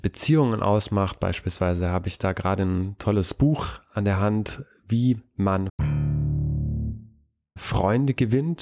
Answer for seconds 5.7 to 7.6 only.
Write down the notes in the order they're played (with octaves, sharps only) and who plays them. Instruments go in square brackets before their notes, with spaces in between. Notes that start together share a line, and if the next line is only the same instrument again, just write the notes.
[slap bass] D1 D2 A2 D3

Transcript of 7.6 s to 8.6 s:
Freunde gewinnt